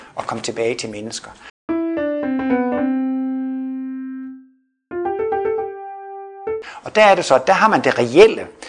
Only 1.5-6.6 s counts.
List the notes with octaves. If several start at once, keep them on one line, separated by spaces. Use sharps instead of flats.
E4
D4
C4
C4
B3
D4
C4
F4
G4
A4
G4
A4
G4
A4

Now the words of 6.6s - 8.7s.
Og der er det så, der har man det reelle.